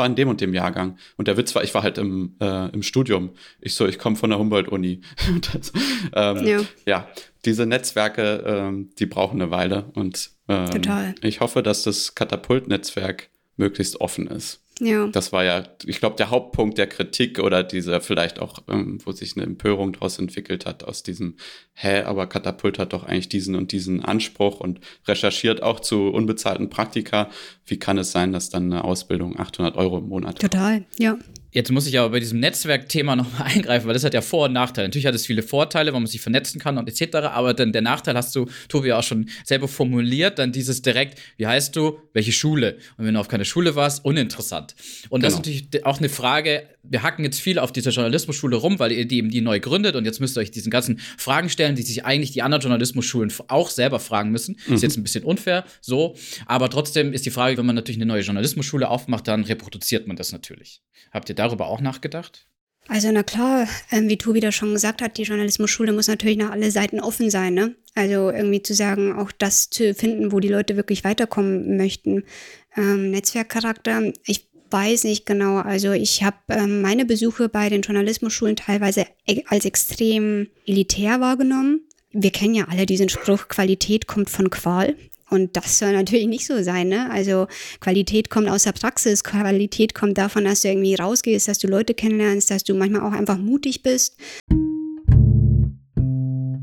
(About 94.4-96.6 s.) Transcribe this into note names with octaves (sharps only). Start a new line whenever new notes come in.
D#4
C#2 A2
C3